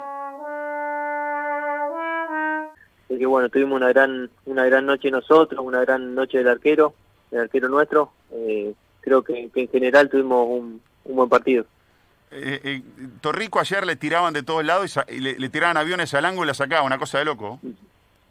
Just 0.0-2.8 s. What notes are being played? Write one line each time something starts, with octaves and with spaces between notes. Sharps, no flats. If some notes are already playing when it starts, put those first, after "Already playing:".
Already playing: C#4
D4
E4
D#4